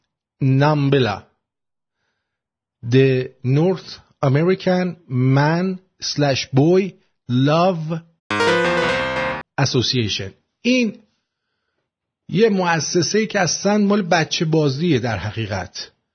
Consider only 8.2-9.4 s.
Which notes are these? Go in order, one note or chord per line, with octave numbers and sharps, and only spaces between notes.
G#2
A#4
F3 B4
E2 C5
C2 B4
C5
C2
D#2 C5